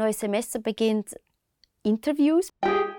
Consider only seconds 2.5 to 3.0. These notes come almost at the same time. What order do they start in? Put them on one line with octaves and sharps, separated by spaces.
G5 G4 G#4